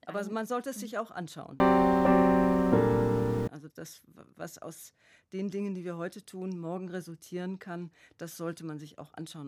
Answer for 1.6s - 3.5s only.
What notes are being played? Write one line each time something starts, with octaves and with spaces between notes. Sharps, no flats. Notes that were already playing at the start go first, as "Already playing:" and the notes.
Already playing: F#3 C4 G4 D5
F#3 C4 G4 D5
A#2 G3 A#3 D4 A4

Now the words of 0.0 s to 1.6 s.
Aber man sollte es sich auch anschauen.